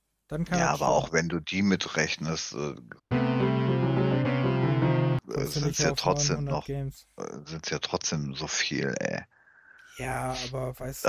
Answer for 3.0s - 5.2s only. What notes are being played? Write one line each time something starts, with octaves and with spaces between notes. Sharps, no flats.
C3 A3 B3
G3 A3
F3 G3
E3 F#3
F#3 G#3
C4 D4
C3 B3 C#4
F3 G3
D3 E3
D#3 F3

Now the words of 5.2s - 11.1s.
sind es ja trotzdem noch, äh, sind es ja trotzdem so viel, ey. Ja, aber weißt du.